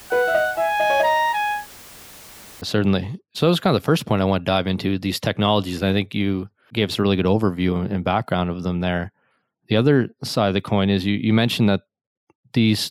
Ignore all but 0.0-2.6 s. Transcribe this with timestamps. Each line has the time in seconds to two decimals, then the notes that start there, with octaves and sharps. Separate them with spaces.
0.12 B4 F#5
0.27 E5
0.34 D#5
0.57 E5 G#5
0.80 D#5
0.90 C#5
1.00 D#5 A#5
1.34 G#5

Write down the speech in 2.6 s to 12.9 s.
certainly. So that was kind of the first point I want to dive into these technologies. I think you gave us a really good overview and background of them there. The other side of the coin is you, you mentioned that these